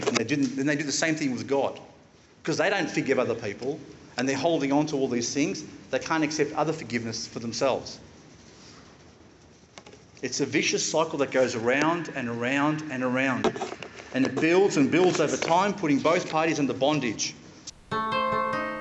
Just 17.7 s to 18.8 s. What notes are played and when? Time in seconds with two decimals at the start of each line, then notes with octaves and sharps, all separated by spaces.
17.91 A3
18.12 C5
18.32 A3
18.53 D#4